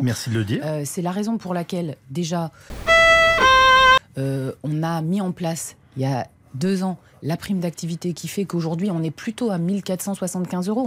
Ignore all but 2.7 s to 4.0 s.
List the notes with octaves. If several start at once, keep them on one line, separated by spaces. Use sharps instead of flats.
E5
C5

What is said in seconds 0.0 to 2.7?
Merci de le dire. Euh, c'est la raison pour laquelle, déjà,